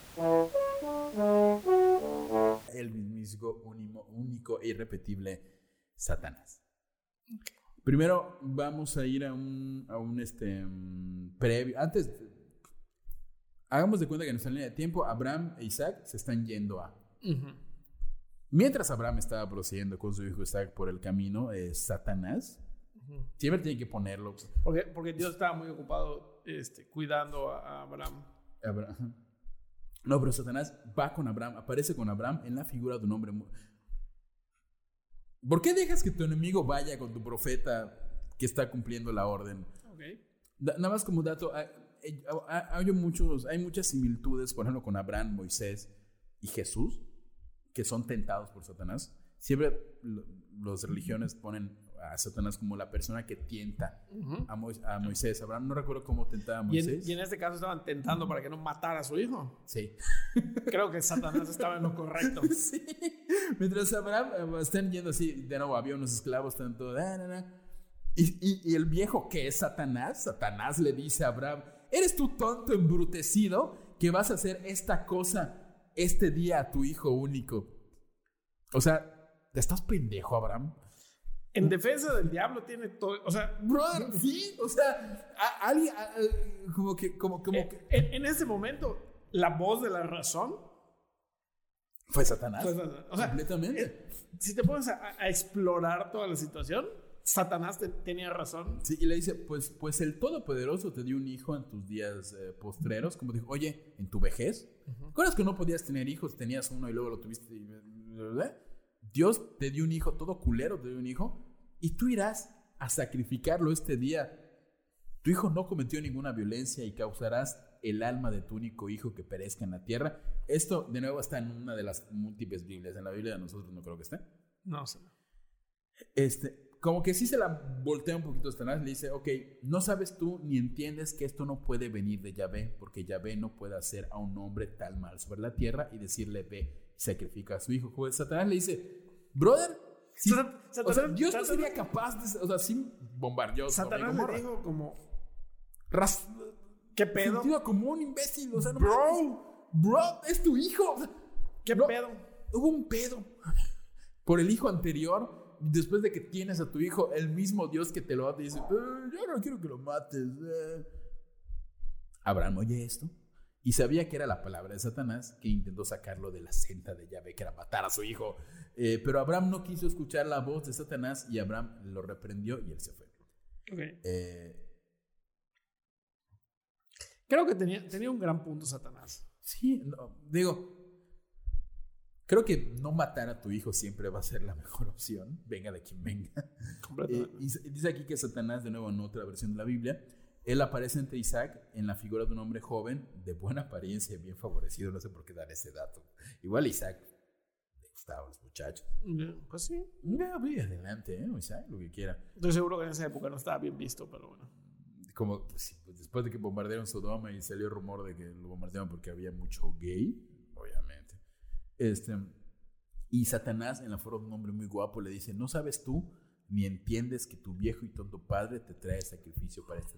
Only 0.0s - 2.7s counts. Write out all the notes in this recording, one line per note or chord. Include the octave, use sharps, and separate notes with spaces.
E3
C#5
D4
G#3
F#4
D2
A2